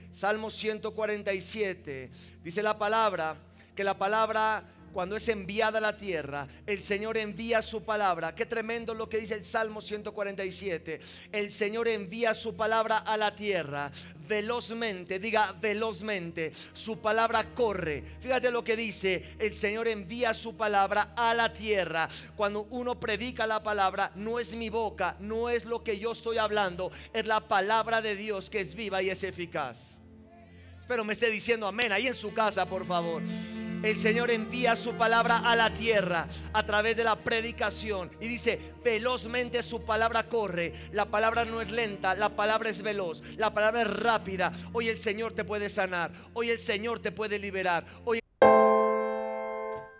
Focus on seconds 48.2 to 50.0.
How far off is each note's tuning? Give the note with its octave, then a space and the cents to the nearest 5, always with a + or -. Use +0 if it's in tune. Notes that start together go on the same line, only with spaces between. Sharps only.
A3 -5 C5 +0 G5 +0